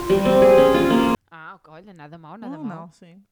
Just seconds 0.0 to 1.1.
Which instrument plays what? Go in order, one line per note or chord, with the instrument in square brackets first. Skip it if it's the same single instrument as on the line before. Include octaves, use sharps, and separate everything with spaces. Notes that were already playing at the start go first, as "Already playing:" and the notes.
Already playing: [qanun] F4
G3
C4
G#4
C#4
F4
A#3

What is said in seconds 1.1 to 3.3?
Ah, olha, nada mal, nada não, mal. não, sim.